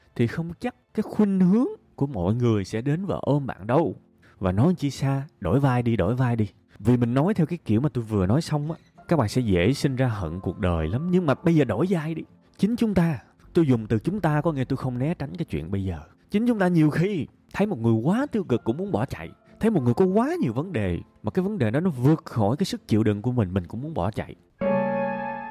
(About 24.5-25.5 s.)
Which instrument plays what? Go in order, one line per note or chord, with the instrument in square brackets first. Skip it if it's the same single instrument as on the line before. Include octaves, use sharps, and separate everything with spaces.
[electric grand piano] C#3 A3 A#3 [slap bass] G3 [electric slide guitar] C#5 [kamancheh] G#5 A5